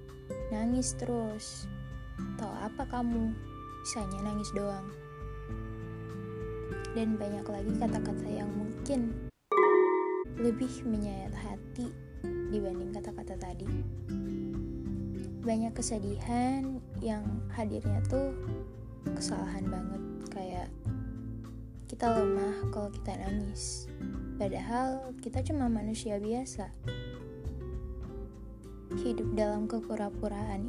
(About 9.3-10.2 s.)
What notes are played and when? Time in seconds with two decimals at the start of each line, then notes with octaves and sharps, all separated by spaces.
9.52 G#4
9.57 F#4
9.63 E4